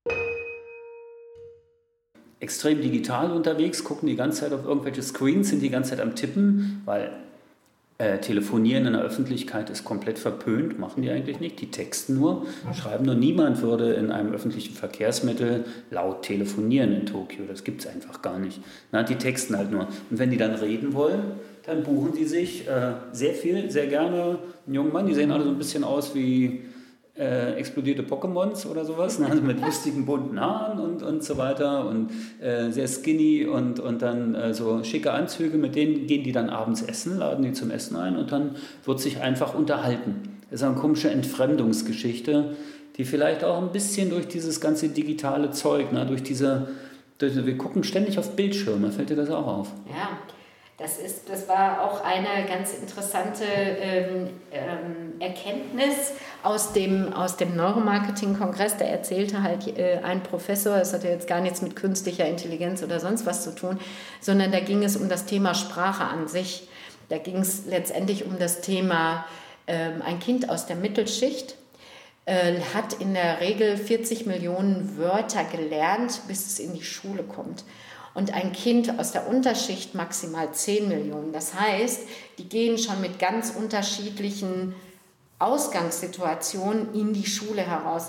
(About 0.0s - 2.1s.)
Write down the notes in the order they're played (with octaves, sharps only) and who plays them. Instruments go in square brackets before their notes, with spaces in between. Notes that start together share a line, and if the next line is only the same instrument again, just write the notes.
[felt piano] A#4 D#7